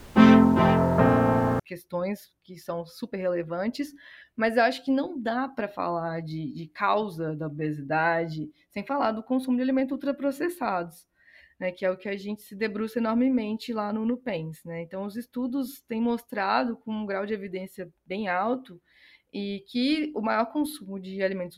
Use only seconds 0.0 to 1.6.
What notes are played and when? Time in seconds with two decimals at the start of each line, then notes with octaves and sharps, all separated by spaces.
0.16 F1 F2 C3 A3 C4
0.57 F1 F2 C3 A3 C4
0.98 A#1 A#2 A3 C4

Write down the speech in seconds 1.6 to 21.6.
questões que são super relevantes, mas eu acho que não dá para falar de, de, causa da obesidade sem falar do consumo de alimentos ultraprocessados. Né, que é o que a gente se debruça enormemente lá no NUPENS. Né? Então, os estudos têm mostrado, com um grau de evidência bem alto, e que o maior consumo de alimentos